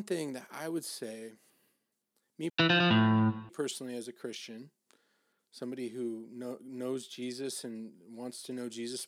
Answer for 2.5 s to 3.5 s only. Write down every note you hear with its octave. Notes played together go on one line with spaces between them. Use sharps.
E3
F3
F3
A2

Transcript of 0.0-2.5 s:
thing that I would say, me